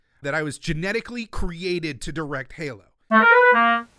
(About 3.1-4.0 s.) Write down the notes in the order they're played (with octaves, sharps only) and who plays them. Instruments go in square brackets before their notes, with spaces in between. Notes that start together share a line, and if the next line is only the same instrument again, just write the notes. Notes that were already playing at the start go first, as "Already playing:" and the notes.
[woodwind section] A3
A#4
B4
B4
A#3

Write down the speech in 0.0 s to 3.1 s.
that I was genetically created to direct Halo.